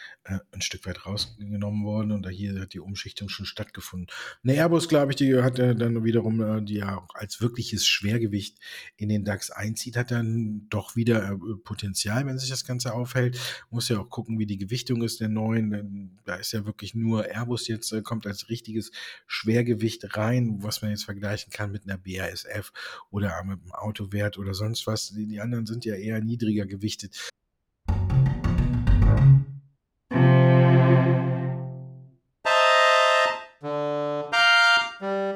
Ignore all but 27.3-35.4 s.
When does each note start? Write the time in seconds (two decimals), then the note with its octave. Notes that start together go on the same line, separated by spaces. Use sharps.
27.88 F#2
28.10 C2
28.26 G1
28.44 F2
28.58 B2
28.73 B1
28.87 G1
29.02 G#1
29.17 C#3
30.09 C3 F3
32.46 C5 D#5 E5 A5 A#5
33.63 D3
34.33 F5 A#5 D6 F6 G6
35.02 G3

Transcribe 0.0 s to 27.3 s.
äh, ein Stück weit rausgenommen worden und da hier hat die Umschichtung schon stattgefunden. Eine Airbus, glaube ich, die hat äh, dann wiederum, äh, die ja auch als wirkliches Schwergewicht in den DAX einzieht, hat dann doch wieder äh, Potenzial, wenn sich das Ganze aufhält. Muss ja auch gucken, wie die Gewichtung ist der neuen. Da ist ja wirklich nur Airbus jetzt, äh, kommt als richtiges Schwergewicht rein, was man jetzt vergleichen kann mit einer BASF oder mit einem Autowert Wert oder sonst was. Die, anderen sind ja eher niedriger gewichtet.